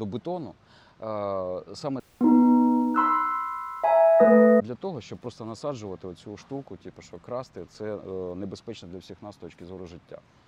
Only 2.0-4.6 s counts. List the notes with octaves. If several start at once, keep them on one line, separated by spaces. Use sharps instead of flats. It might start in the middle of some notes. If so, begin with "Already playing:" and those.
B3 D#4
B5 C6 E6 F#6
E5 G#5 A#5
A3 B4 D#6 A#6